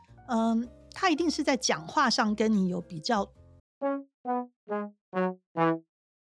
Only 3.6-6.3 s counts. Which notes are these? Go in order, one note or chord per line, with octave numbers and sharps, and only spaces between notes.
C#4
B3
G#3
F#3
E3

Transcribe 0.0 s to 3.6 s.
嗯，他一定是在讲话上跟你有比较